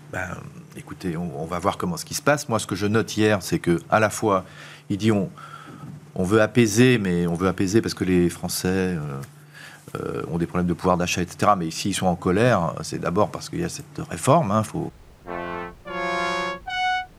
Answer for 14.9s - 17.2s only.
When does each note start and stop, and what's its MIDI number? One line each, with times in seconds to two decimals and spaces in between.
15.26 15.68 41
15.26 15.68 57
15.87 16.55 53
15.87 16.55 54
15.87 16.55 65
15.87 16.55 73
16.68 16.98 78